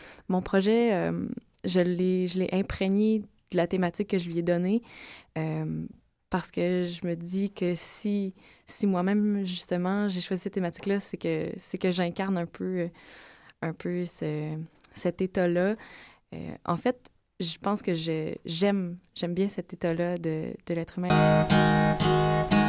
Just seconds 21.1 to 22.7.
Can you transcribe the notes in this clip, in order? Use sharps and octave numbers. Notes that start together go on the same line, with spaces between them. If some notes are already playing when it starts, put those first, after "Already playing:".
Already playing: D#3 G#3 D#4 F#4
D#3 G#3 D#4 F#4
D#3 G#3 D#4 F#4
D#3 G#3 D#4 F#4